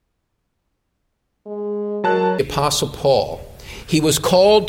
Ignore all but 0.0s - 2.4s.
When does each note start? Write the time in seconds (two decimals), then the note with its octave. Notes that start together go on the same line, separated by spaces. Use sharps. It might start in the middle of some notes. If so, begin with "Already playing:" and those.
1.46 G#3
2.04 F#3 A#4 A5 F#6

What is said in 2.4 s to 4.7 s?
apostle Paul. He was called